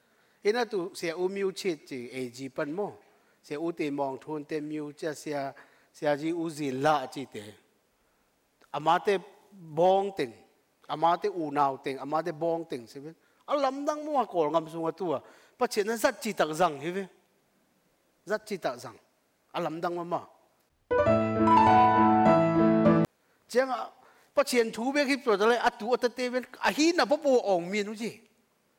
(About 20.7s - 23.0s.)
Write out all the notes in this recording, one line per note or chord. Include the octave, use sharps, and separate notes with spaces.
B4
D5
A2 E5
A3 E4
B5
A5
A2 F#5
A3 E4
E3 E5
A3 E4
E3 D5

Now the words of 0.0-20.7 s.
ina tu se u miu chi chi e ji pan mo se u te mong thun te miu cha se se ji u zi la chi te amate bong ting amate u nau ting amate bong ting se ben alam dang mo ko ngam sunga tua pa chen na zat chi tak zang hi ve zat chi tak zang alam dang ma ma